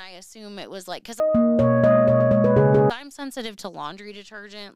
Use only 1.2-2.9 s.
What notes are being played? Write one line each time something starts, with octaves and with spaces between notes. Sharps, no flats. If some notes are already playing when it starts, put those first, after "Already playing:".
Already playing: D#5
A#3
B2 C#5
G#3 D#5
B2 C#5
D#5
G#3 C#5
B4
C#3 G#4
G#4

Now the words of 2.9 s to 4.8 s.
I'm sensitive to laundry detergent.